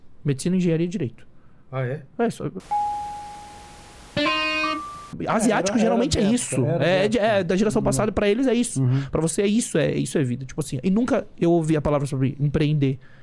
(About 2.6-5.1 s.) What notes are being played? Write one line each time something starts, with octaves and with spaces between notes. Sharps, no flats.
G#5
D4
D#4 C6
D6